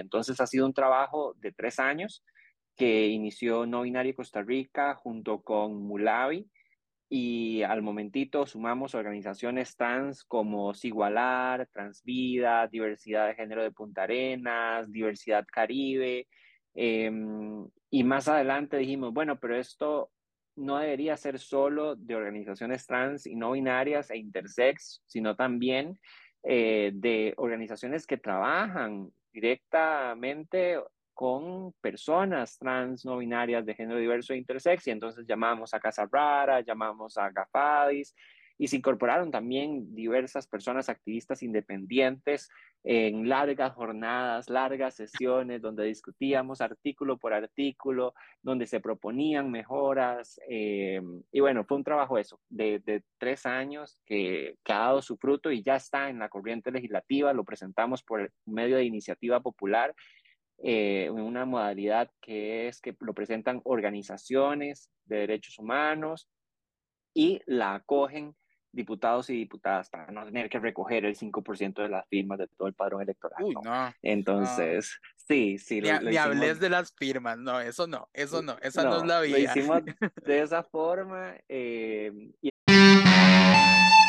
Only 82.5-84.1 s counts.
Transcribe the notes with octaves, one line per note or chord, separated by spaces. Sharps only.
G3
F#2
A5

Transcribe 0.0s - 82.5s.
entonces ha sido un trabajo de tres años que inició No Binario Costa Rica junto con Mulavi y al momentito sumamos organizaciones trans como Sigualar, Transvida, Diversidad de Género de Punta Arenas, Diversidad Caribe, Em, y más adelante dijimos, bueno, pero esto no debería ser solo de organizaciones trans y no binarias e intersex, sino también eh, de organizaciones que trabajan directamente con personas trans, no binarias, de género diverso e intersex, y entonces llamamos a Casa Rara, llamamos a Gafadis, y se incorporaron también diversas personas activistas independientes en largas jornadas, largas sesiones donde discutíamos artículo por artículo, donde se proponían mejoras. Eh, y bueno, fue un trabajo eso, de, de tres años que, que, ha dado su fruto y ya está en la corriente legislativa, lo presentamos por medio de iniciativa popular. Eh, en una modalidad que es que lo presentan organizaciones de derechos humanos y la acogen diputados y diputadas para no tener que recoger el 5% de las firmas de todo el padrón electoral. Uy, no. Entonces, sí, sí. Ni, ni hables de las firmas, no, eso no, eso no, esa no, es la vía. Lo hicimos de esa forma eh, y